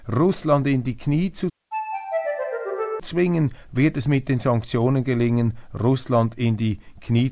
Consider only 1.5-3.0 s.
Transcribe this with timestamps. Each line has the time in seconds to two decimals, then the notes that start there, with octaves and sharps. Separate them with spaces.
1.72 A5
1.92 G5
2.11 E5
2.25 D5
2.38 C5
2.51 A#4
2.65 G4
2.77 A4